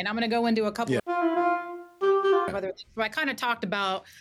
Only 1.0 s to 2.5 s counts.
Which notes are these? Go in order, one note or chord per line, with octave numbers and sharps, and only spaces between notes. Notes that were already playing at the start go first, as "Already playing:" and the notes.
F4
E4
F4
G4
G4
F4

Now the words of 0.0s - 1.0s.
And I'm going to go into a couple yeah.